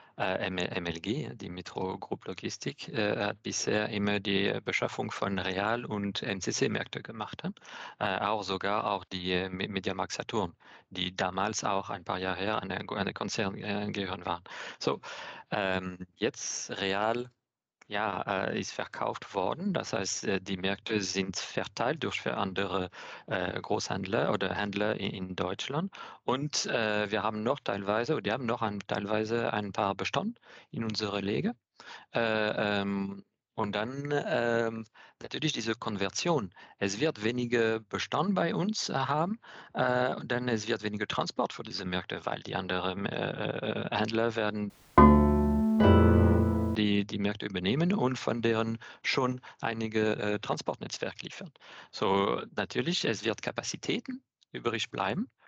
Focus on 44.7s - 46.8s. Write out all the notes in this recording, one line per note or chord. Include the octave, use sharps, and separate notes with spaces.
D2 F3 A3 F#4
F2 A#2 G3 G#3 E4 B4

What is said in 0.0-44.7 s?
MLG, die Metro Group Logistik, äh, hat bisher immer die Beschaffung von Real- und NCC-Märkte gemacht. Äh, auch sogar auch die Mediamarkt Saturn, die damals auch ein paar Jahre her an einen Konzern gehören waren. So, ähm, jetzt Real ja, äh, ist verkauft worden. Das heißt, äh, die Märkte sind verteilt durch andere äh, Großhändler oder Händler in, Deutschland. Und wir haben noch teilweise, oder die haben noch ein, teilweise ein paar Bestand in unserer Lege. Ähm, und dann ähm, natürlich diese Konversion. Es wird weniger Bestand bei uns äh, haben, äh, denn es wird weniger Transport für diese Märkte, weil die anderen äh, Händler werden